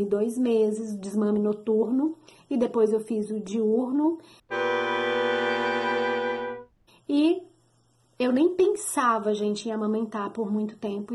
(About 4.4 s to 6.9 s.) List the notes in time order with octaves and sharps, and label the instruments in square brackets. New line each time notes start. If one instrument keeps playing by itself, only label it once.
[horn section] A#2 B3 G4 B4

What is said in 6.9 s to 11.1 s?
e eu nem pensava, gente, em amamentar por muito tempo.